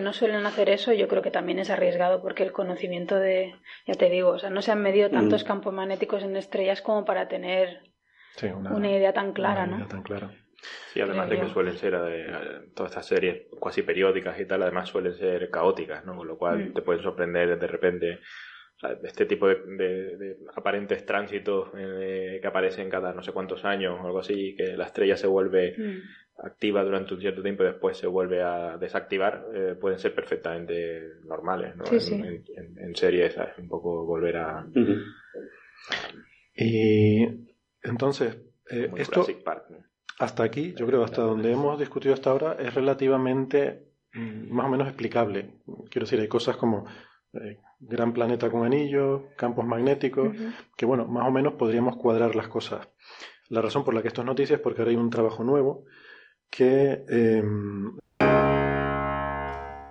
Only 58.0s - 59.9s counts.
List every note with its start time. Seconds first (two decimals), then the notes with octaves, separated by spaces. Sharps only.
58.20 C#2 D#5 D7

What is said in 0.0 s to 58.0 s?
no suelen hacer eso, yo creo que también es arriesgado porque el conocimiento de, ya te digo, o sea, no se han medido tantos mm. campos magnéticos en estrellas como para tener una, idea tan clara, una idea tan clara. Sí, además de que suelen ser eh, todas estas series cuasi periódicas y tal, además suelen ser caóticas, ¿no? Con lo cual mm. te pueden sorprender de repente este tipo de, aparentes tránsitos eh, que aparecen cada no sé cuántos años o algo así, que la estrella se vuelve mm. Activa durante un cierto tiempo y después se vuelve a desactivar, eh, pueden ser perfectamente normales, ¿no? en, serie, ¿sabes? Un poco volver a... Y entonces, eh, esto, hasta aquí, yo creo, hasta donde hemos discutido hasta ahora, es relativamente mm, más o menos explicable. Quiero decir, hay cosas como eh, gran planeta con anillos, campos magnéticos, que bueno, más o menos podríamos cuadrar las cosas. La razón por la que esto es noticia es porque ahora hay un trabajo nuevo que em,